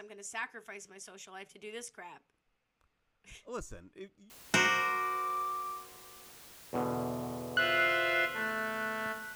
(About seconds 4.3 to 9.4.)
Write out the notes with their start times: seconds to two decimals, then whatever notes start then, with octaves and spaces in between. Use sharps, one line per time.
4.54 F#4 A#4 C5 D6
6.73 E2 B2 D3
7.57 F4 C5 E5 F#6
8.34 A3